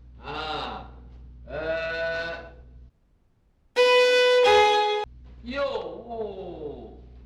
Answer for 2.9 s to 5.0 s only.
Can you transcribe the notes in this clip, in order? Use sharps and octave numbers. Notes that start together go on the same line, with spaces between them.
B4
G#4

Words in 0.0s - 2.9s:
啊，呃，